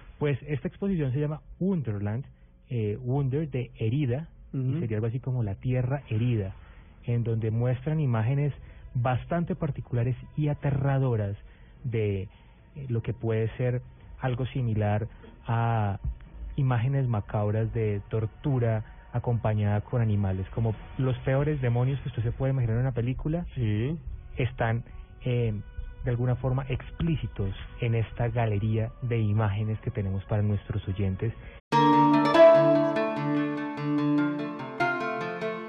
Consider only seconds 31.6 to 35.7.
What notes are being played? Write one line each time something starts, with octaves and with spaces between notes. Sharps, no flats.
D3 A#3 A#4
D3
A3
D5
A3 E4 E5
D3
A3
A3
D3
A3
A3
D3
D3
F3
A3
C3
C3 F4 F5
A3
F3
A3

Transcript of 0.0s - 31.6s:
Pues esta exposición se llama Wonderland, eh, Wonder de herida, y sería algo así como la tierra herida, en donde muestran imágenes bastante particulares y aterradoras de eh, lo que puede ser algo similar a imágenes macabras de tortura acompañada con animales, como los peores demonios que usted se puede imaginar en una película, sí. están eh, de alguna forma explícitos en esta galería de imágenes que tenemos para nuestros oyentes